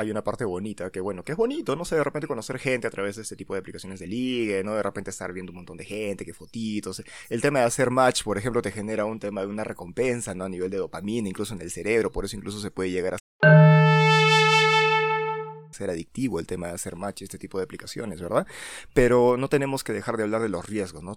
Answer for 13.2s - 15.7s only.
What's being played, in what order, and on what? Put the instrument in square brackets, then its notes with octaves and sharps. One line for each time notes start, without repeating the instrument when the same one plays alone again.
[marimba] D#3 [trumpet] A4